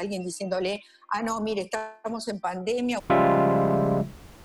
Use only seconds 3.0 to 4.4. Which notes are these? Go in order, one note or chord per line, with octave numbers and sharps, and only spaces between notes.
C#3 F3 G3 G#3 F4 E5